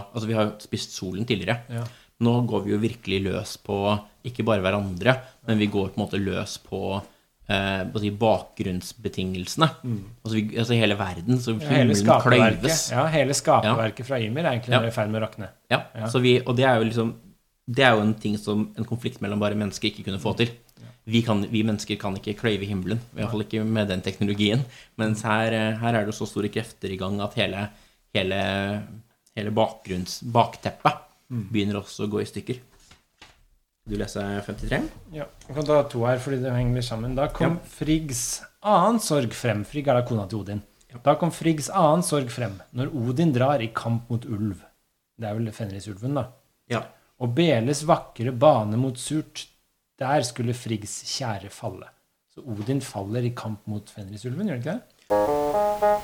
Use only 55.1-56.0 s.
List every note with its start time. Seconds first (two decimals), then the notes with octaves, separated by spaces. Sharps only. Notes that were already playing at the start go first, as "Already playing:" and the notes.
55.11 G#2
55.27 D3
55.53 G#3
55.82 G#3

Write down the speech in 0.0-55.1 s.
Altså, vi har jo spist solen tidligere. Ja. Nå går vi jo virkelig løs på ikke bare hverandre, men vi går på en måte løs på eh, på si bakgrunnsbetingelsene. Altså, vi, altså hele verden. Så Mm. Ja, himmelen kløyves. ja, hele skaperverket fra Ymir er egentlig Ja. i ferd med å rakne. Ja, Så vi, og det er jo liksom Det er jo en ting som en konflikt mellom bare mennesker ikke kunne få til. Vi, kan, vi mennesker kan ikke kløyve himmelen, i hvert fall ikke med den teknologien. Mens her, eh, her er det så store krefter i gang at hele, hele, hele bakteppet begynner også å gå i stykker. Du leser 53? Ja, Vi kan ta to her, fordi det henger litt sammen. Da kom Friggs annen sorg frem. Frigg er da kona til Odin. Da kom Friggs annen sorg frem, når Odin drar i kamp mot ulv. Det er vel Fenrisulven, da. Ja. Og Beles vakre bane mot Surt. Der skulle Friggs kjære falle. Så Odin faller i kamp mot Fenrisulven, gjør det ikke det?